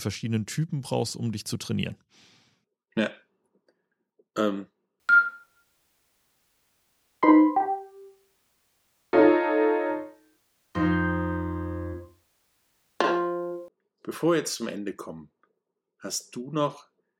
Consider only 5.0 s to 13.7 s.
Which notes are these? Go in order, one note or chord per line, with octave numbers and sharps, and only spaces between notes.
F6
D#4 B4 C5 B5 C6
G4
D#4 F4 A4 C#5
F2 D#4 C5 C6 G6
F3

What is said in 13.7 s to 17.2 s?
bevor wir jetzt zum Ende kommen, hast du noch